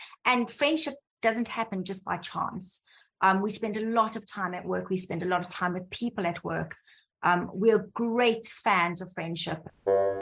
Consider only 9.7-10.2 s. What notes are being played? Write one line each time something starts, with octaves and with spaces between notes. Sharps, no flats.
G2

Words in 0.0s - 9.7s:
And friendship doesn't happen just by chance. Um, we spend a lot of time at work. We spend a lot of time with people at work. Um, we are great fans of friendship.